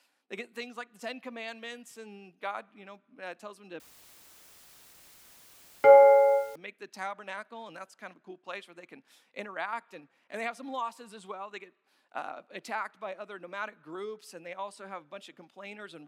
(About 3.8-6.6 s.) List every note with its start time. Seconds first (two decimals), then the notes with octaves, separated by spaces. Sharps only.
5.84 A4 C#5 G#5 F6 C7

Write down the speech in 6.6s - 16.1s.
make the tabernacle, and that's kind of a cool place where they can interact. And, and they have some losses as well. They get uh, attacked by other nomadic groups, and they also have a bunch of complainers and